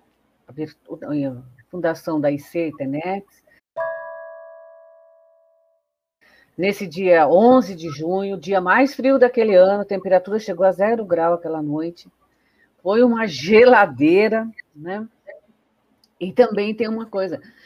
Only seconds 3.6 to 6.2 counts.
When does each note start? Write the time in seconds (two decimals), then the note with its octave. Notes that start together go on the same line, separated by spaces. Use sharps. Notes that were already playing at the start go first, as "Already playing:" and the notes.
3.76 D5 E5 B5 C#6 D6 G#6